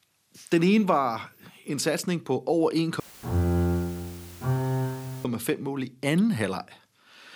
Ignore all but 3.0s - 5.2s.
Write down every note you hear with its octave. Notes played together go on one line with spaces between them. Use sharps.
F2
C3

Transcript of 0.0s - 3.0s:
den ene var en satsning på over